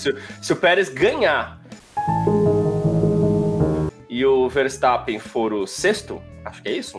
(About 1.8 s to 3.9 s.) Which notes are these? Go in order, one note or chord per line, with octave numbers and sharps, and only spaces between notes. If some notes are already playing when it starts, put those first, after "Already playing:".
G#5
A1 A5
G#3
G#2
D#3
A1
G#3
G#2
D#3
D#2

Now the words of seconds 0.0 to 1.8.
Se, se o Pérez ganhar